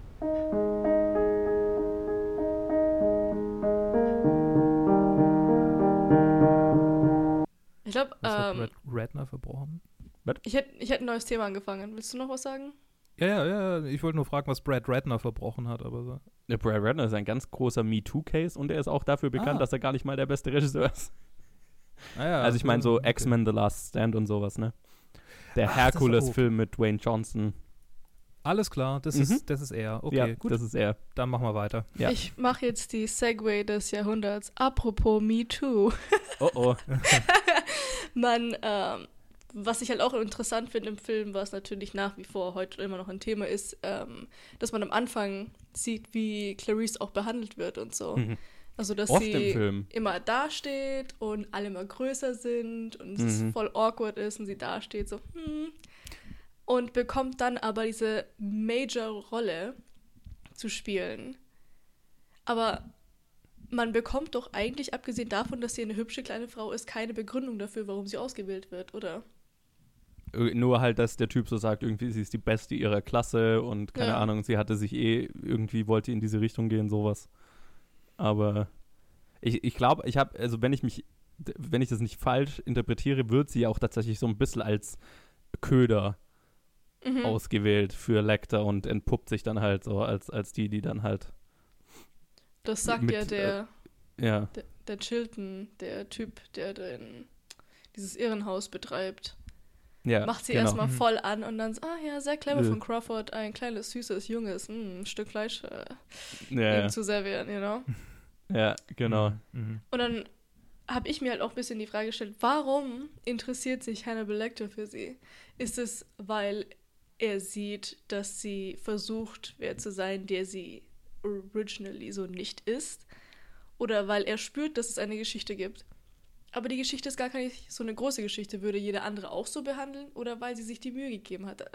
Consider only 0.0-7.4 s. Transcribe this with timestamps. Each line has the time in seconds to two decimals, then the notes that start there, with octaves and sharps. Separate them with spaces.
0.22 D#4
0.52 G#3
0.84 D#4
1.15 G#4
1.46 G#4
1.77 D#4
2.07 G#4
2.38 D#4
2.69 D#4
3.01 G#3
3.32 G#3
3.62 G#3
3.94 A#3
4.24 D#3
4.55 D#3
4.87 G3
5.17 D#3
5.48 A#3
5.79 G3
6.10 D#3
6.41 D#3
6.72 D#3
7.03 D#3